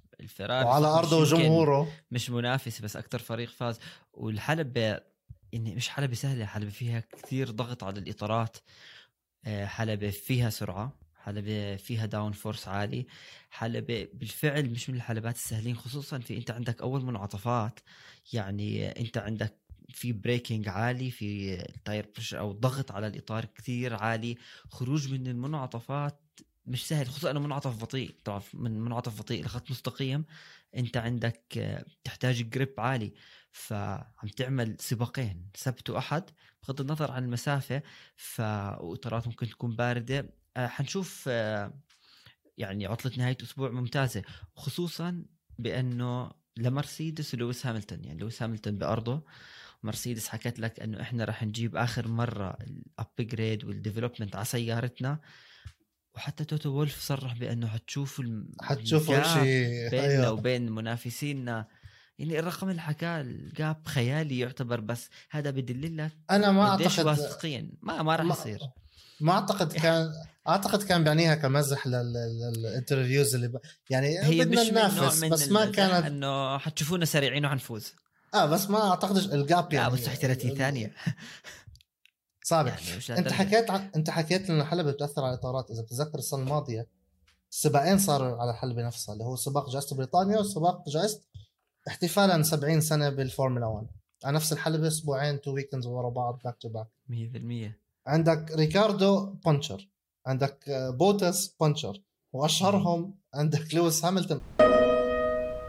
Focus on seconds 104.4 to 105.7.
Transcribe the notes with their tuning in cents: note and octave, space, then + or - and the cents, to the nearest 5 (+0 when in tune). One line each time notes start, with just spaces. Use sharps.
B3 +0 D#5 +0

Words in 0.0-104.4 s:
الفيراري وعلى أرضه وجمهوره مش منافس بس أكثر فريق فاز. والحلبة يعني مش حلبة سهلة حلبة فيها كثير ضغط على الإطارات آه، حلبة فيها سرعة حلبة فيها downforce عالي حلبة بالفعل مش من الحلبات السهلين خصوصا في أنت عندك أول منعطفات يعني أنت عندك في braking عالي في tire pressure أو ضغط على الإطار كثير عالي خروج من المنعطفات مش سهل خصوصا إنه منعطف بطيء طبعا من منعطف بطيء لخط مستقيم. أنت عندك آه، تحتاج grip عالي فعم تعمل سباقين سبت وأحد بغض النظر عن المسافة ف ممكن تكون باردة. آه، حنشوف آه، يعني عطلة نهاية أسبوع ممتازة خصوصا بأنه لمرسيدس ولويس هاملتون. يعني لويس هاملتون بأرضه. مرسيدس حكت لك إنه إحنا رح نجيب آخر مرة ال upgrade وال development على سيارتنا. وحتى توتو وولف صرح بأنه حتشوفوا الم- حتشوفوا شيء بيننا أيوه. وبين منافسينا. يعني الرقم اللي حكاه ال gap خيالي يعتبر بس هذا بدل لك أنا ما اعتقد واثقين. ما ما راح ما- يصير. ما أعتقد كان أعتقد كان بيعنيها كمزح لل interviews اللي ب... يعني هي بدنا مش ننافس من بس ما كانت إنه حتشوفونا سريعين وحنفوز. آه بس ما أعتقدش ال gap لا يعني بس تحت 30 ثانية. صعب يعني انت. حكيت عن... انت حكيت إنه الحلبة بتأثر على الاطارات إذا بتتذكر السنة الماضية سباقين صاروا على الحلبة نفسها اللي هو سباق جائزة بريطانيا وسباق جائزة احتفالا 70 سنة بالفورمولا 1 على نفس الحلبة أسبوعين two weekends ورا بعض back to back 100% عندك ريكاردو puncture عندك آه، بوتاس puncture وأشهرهم عندك لويس هاملتون.